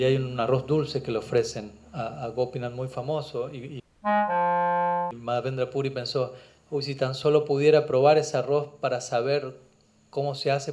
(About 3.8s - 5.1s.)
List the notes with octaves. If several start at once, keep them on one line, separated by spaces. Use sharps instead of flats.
G#3
F3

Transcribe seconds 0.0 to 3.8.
hay un arroz dulce que le ofrecen a, a Gopinath muy famoso y,